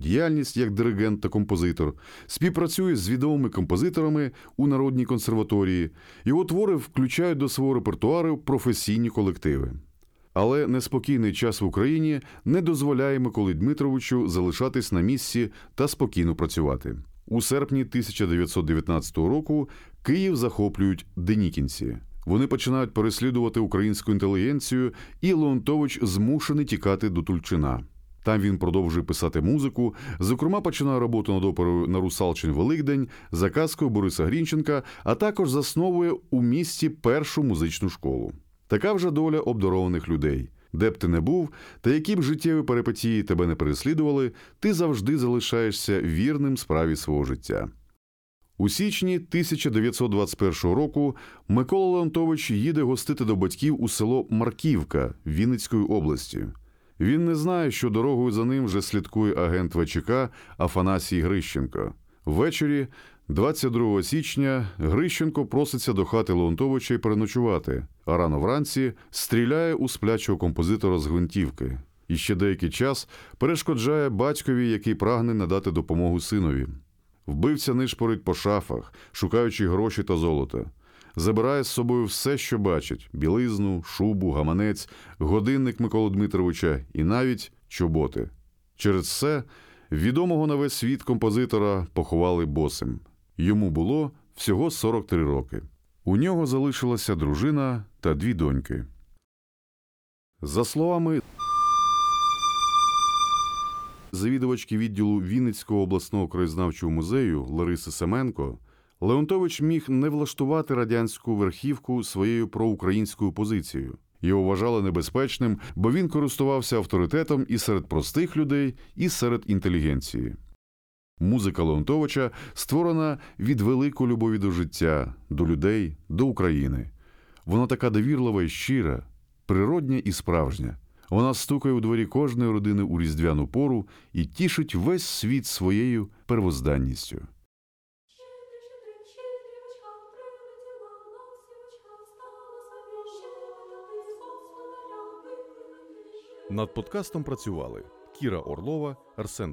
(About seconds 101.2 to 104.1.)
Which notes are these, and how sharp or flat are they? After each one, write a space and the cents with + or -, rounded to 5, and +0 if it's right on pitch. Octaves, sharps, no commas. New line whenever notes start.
D6 +25